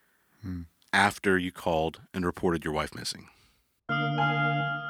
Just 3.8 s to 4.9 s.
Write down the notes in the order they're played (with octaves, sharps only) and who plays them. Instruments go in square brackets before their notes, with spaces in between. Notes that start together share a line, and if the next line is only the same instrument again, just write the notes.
[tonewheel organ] D3 A#3 [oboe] F5 [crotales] D#6 F6
[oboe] F5 [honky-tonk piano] G#5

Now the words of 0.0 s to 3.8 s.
hmm. after you called and reported your wife missing?